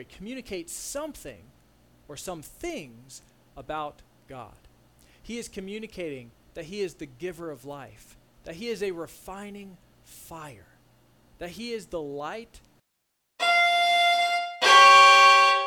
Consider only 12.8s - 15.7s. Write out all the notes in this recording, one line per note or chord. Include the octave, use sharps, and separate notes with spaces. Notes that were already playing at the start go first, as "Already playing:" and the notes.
F5
G4 C#5